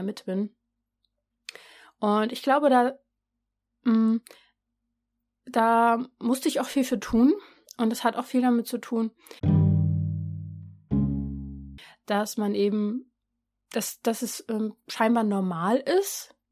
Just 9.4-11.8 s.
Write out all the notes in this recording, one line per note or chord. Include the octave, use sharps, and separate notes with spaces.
G2 D#3 G3
C#2 C#3 G#3 C#4